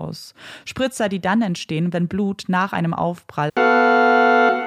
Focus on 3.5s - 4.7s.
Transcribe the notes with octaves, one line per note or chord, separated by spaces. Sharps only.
B3 F#4 A4 F5 F#5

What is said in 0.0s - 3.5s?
aus. Spritzer, die dann entstehen, wenn Blut nach einem Aufprall